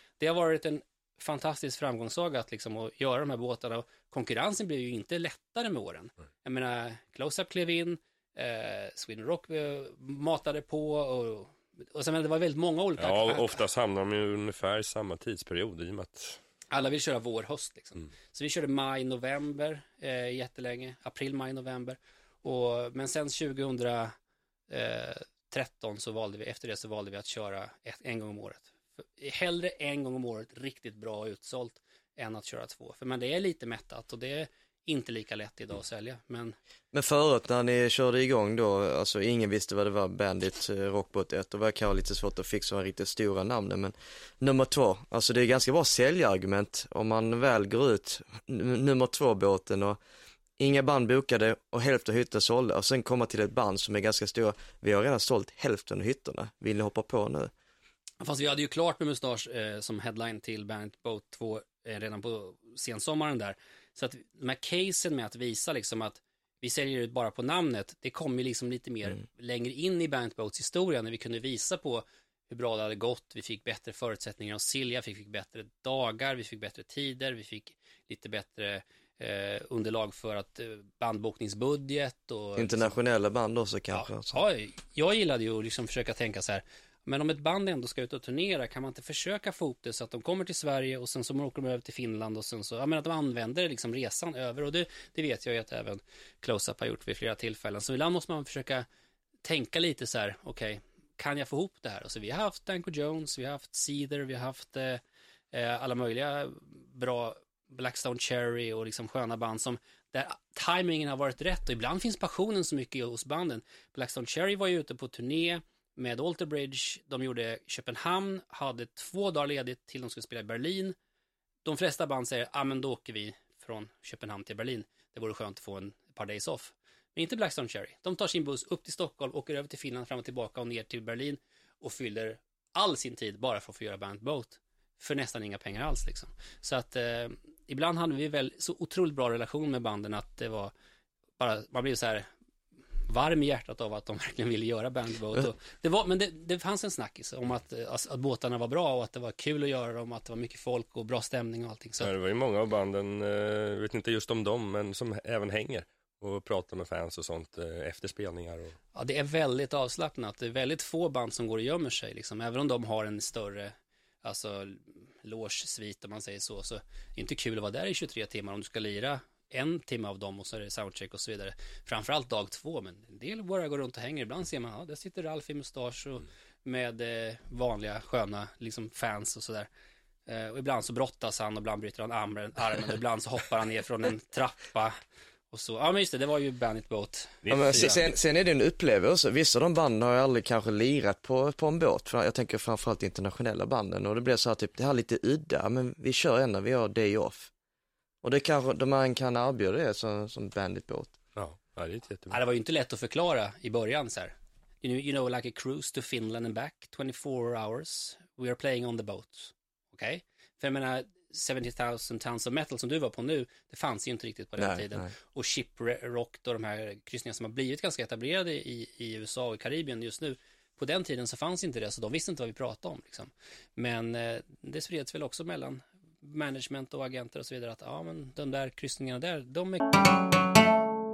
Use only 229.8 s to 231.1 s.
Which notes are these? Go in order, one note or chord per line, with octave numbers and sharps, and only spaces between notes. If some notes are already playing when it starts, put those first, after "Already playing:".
Already playing: A3 C#4
G3
F#3
F#3
A3